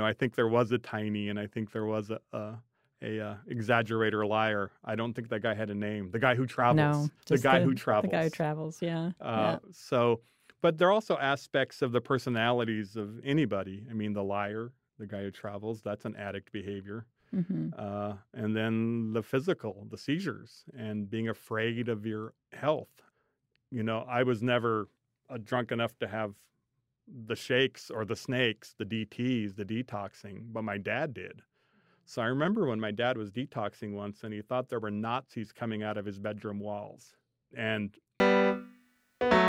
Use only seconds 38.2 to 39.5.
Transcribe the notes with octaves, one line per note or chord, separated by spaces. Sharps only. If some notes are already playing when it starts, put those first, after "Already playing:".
Already playing: G3 B3
B3
F#3 A3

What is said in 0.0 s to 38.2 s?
I think there was a tiny, and I think there was a, a a uh, exaggerator liar. I don't think that guy had a name. The guy who travels. no, the guy who travels. The guy who travels, yeah. Uh, So, but there are also aspects of the personalities of anybody. I mean, the liar, the guy who travels, that's an addict behavior. Yeah. hmm Uh, and then the physical, the seizures, and being afraid of your health. You know, I was never uh, drunk enough to have the shakes or the snakes, the DTs, the detoxing, but my dad did. So I remember when my dad was detoxing once and he thought there were Nazis coming out of his bedroom walls. And